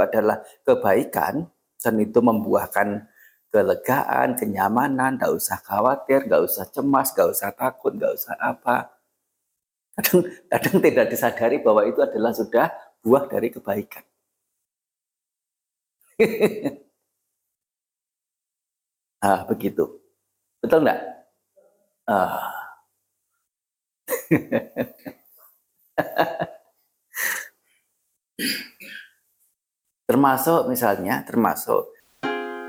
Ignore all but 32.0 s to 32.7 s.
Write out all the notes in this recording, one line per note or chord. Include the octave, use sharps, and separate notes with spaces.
C4 F4 G#4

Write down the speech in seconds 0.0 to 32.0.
adalah kebaikan dan itu membuahkan kelegaan, kenyamanan, gak usah khawatir, gak usah cemas, gak usah takut, gak usah apa kadang, kadang tidak disadari bahwa itu adalah sudah buah dari kebaikan. ah, begitu. Betul enggak? Ah. termasuk misalnya, termasuk